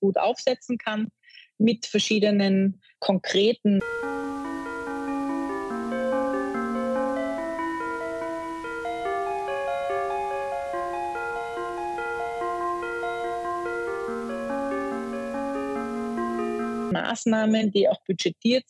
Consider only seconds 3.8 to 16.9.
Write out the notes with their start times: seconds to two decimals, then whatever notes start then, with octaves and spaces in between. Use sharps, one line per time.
3.81 A#4
4.03 C#4
4.24 C#4
4.45 E4
4.66 A#4
4.87 C#4
5.08 C#4
5.29 E4
5.49 G4
5.70 A#3
5.92 C5
6.12 C#4
6.33 G4
6.54 A#3
6.75 C5
6.96 C#4
7.16 E5
7.38 E4
7.59 E4
7.80 A#4
8.01 E5
8.22 E4
8.43 E4
8.64 A#4
8.85 F5
9.05 G4
9.26 G#5
9.48 C#5
9.68 F5
9.90 G4
10.10 G#5
10.31 C#5
10.52 F5
10.73 F4
10.93 G#5
11.15 A#4
11.36 F5
11.57 F4
11.78 G#5
11.98 A#4
12.20 F5
12.41 F4
12.61 F4
12.83 A#4
13.03 F5
13.24 F4
13.45 F4
13.66 A#4
13.87 G4
14.08 A#3
14.29 C#5
14.50 C#4
14.71 G4
14.91 A#3
15.13 C#5
15.34 C#4
15.55 G#4
15.75 A#3
15.96 A#3
16.17 F4
16.39 G#4
16.59 A#3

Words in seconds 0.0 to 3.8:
gut aufsetzen kann mit verschiedenen konkreten